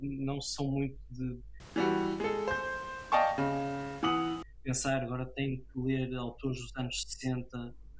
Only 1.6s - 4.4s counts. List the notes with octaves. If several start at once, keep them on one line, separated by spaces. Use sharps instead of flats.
E3 G3 F#4
G#3 A4
C5 G6
D5 D#5 F5 G5 A5 C#6
C#3
E3 F#5 D#6 F#7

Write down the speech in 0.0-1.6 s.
não sou muito de